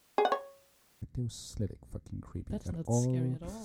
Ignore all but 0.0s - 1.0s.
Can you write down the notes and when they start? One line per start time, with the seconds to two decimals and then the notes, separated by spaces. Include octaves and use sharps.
0.18 G#4
0.25 F#5
0.32 C#5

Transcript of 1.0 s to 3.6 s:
Det er jo slet ikke fucking creepy. That's at not all. scary at all.